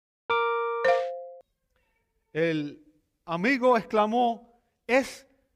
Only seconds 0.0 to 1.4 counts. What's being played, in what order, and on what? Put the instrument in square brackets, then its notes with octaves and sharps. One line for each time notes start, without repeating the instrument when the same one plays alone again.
[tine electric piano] A#4 D6
[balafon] C5 F5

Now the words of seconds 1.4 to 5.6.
El amigo exclamó, es